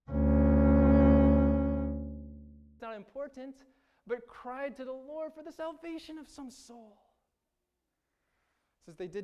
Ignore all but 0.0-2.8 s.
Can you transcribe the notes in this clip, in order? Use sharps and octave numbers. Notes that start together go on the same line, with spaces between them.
D2 C#4